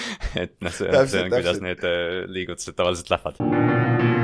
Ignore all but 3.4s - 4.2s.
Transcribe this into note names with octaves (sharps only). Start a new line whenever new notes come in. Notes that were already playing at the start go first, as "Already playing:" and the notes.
Already playing: A#2 D3 D#3 F#3
B2 D4
B2
B2 F4
A#2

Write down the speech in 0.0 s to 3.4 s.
Et noh, see, see on, kuidas need äh, liigutused tavaliselt lähevad.